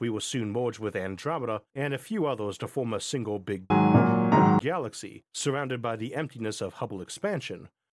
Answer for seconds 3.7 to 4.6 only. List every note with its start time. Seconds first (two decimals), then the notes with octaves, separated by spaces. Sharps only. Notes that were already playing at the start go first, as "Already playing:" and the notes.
Already playing: G#2 D#3 F#3 G#5
3.94 A#2 F#3
4.32 G#2 D#3 F#3 A#5